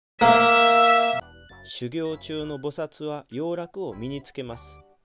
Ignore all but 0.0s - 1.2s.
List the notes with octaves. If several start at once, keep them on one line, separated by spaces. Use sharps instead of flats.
A#3 E5